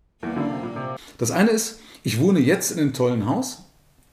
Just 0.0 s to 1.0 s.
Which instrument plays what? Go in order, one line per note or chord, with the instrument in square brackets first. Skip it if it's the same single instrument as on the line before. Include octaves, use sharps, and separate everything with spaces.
[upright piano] E2 E3 [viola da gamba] A#3
[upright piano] D2 D3
C3
A#2
C3